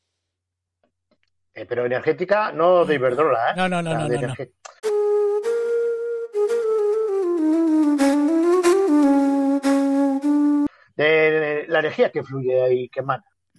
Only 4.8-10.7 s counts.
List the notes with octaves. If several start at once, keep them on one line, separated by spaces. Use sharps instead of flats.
A4
G#4
A#4
G#4
A#4
A4
G#4
A4
G4
F4
D#4
E4
D#4
D4
C#4
D4
E4
F4
F#4
F4
G4
D4
C#4
C#4
D4